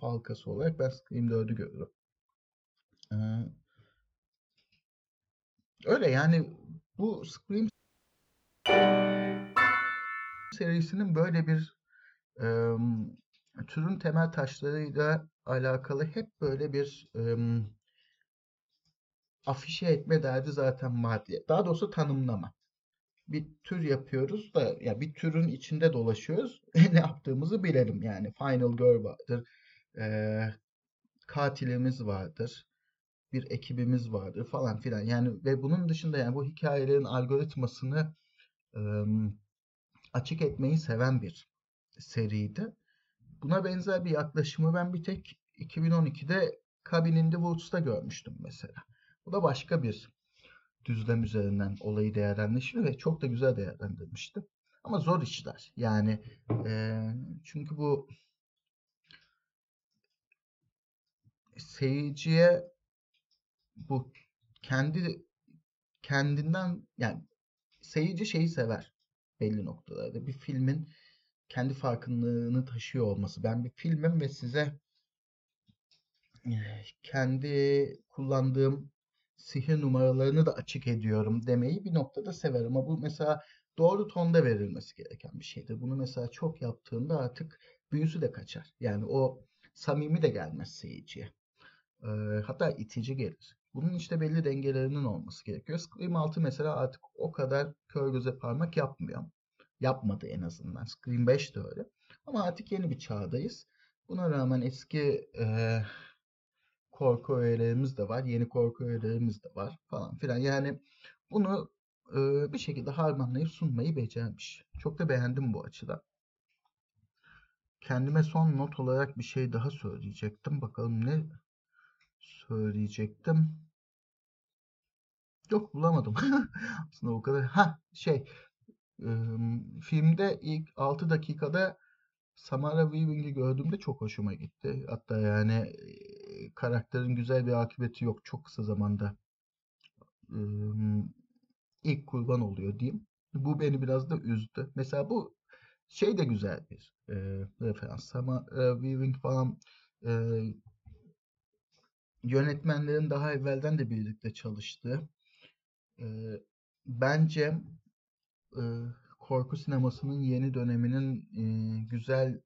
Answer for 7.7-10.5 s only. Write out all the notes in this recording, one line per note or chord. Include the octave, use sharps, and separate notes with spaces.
B1 G3 D5 F#5 D7 F#7
C#6 E6 F#6 A6 C7 C#7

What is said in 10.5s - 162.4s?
serisinin böyle bir e, türün temel taşlarıyla alakalı hep böyle bir e, afişe etme derdi zaten diye. Daha doğrusu tanımlama. Bir tür yapıyoruz da ya bir türün içinde dolaşıyoruz. ne yaptığımızı bilelim yani. Final Girl vardır. E, katilimiz vardır. Bir ekibimiz vardır falan filan. Yani ve bunun dışında yani bu hikayelerin algoritmasını açık etmeyi seven bir seriydi. Buna benzer bir yaklaşımı ben bir tek 2012'de Cabin in the Woods'ta görmüştüm mesela. Bu da başka bir düzlem üzerinden olayı değerlendirmişti ve çok da güzel değerlendirmişti. Ama zor işler. Yani e, çünkü bu seyirciye bu kendi kendinden yani seyirci şeyi sever belli noktalarda. Bir filmin kendi farkındalığını taşıyor olması. Ben bir filmim ve size kendi kullandığım sihir numaralarını da açık ediyorum demeyi bir noktada severim. Ama bu mesela doğru tonda verilmesi gereken bir şeydir. Bunu mesela çok yaptığında artık büyüsü de kaçar. Yani o samimi de gelmez seyirciye. Ee, hatta itici gelir. Bunun işte belli dengelerinin olması gerekiyor. Scream 6 mesela artık o kadar kör göze parmak yapmıyor. Yapmadı en azından. Scream 5 de öyle. Ama artık yeni bir çağdayız. Buna rağmen eski e, korku öğelerimiz de var. Yeni korku öğelerimiz de var falan filan. Yani bunu e, bir şekilde harmanlayıp sunmayı becermiş. Çok da beğendim bu açıdan. Kendime son not olarak bir şey daha söyleyecektim. Bakalım ne söyleyecektim. Yok bulamadım. Aslında o kadar. Ha şey e, filmde ilk 6 dakikada Samara Weaving'i gördüğümde çok hoşuma gitti. Hatta yani e, karakterin güzel bir akıbeti yok. Çok kısa zamanda e, ilk kurban oluyor diyeyim. Bu beni biraz da üzdü. Mesela bu şey de güzel bir e, referans. Samara Weaving falan e, yönetmenlerin daha evvelden de birlikte çalıştığı e, bence e, korku sinemasının yeni döneminin e, güzel